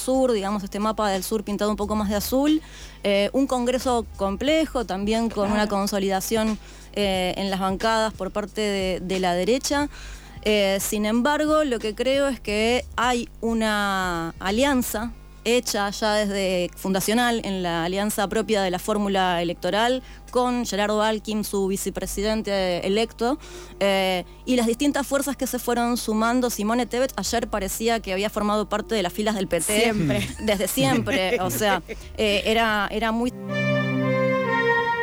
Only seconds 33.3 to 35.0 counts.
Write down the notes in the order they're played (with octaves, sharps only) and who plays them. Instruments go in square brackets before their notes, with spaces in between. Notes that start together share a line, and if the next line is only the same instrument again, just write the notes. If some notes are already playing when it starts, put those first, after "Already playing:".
Already playing: [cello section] C3 G3 C4
D5
C5
A#4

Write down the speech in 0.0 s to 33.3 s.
sur, digamos, este mapa del sur pintado un poco más de azul, eh, un congreso complejo también con una consolidación eh, en las bancadas por parte de, la derecha. Eh, sin embargo, lo que creo es que hay una alianza hecha ya desde fundacional en la alianza propia de la fórmula electoral con Gerardo Alquim, su vicepresidente electo, eh, y las distintas fuerzas que se fueron sumando. Simone Tebet ayer parecía que había formado parte de las filas del PT. Siempre. Desde siempre. O sea, eh, era, era muy